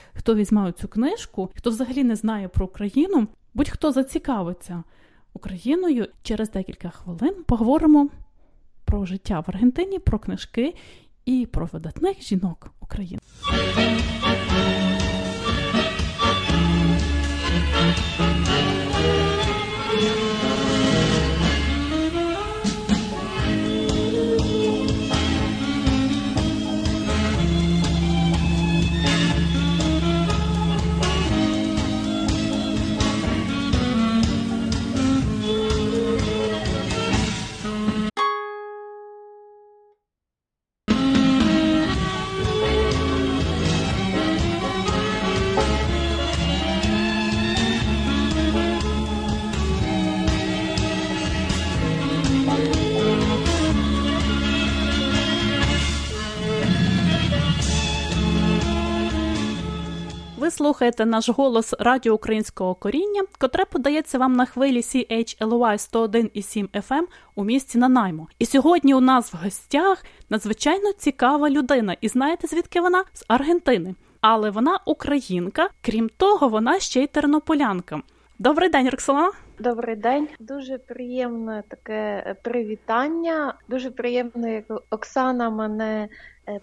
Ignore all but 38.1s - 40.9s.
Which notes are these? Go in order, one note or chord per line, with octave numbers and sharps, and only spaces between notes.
G#4 C#6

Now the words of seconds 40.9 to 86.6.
слухаєте наш голос Радіо Українського коріння, котре подається вам на хвилі CHLY 101,7 FM у місті Нанаймо. І сьогодні у нас в гостях надзвичайно цікава людина. І знаєте, звідки вона? З Аргентини. Але вона українка, крім того, вона ще й тернополянка. Добрий день, Роксолана. Добрий день, дуже приємне таке привітання. Дуже приємно, як Оксана мене Е,